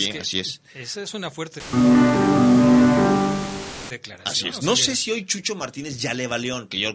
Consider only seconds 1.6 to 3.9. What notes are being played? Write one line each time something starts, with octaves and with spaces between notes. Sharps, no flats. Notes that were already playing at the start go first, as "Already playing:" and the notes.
B2 D3
D4
G3
B2
B2 D3
D4
G3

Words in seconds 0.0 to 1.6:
Sí, que... así es. Esa es una fuerte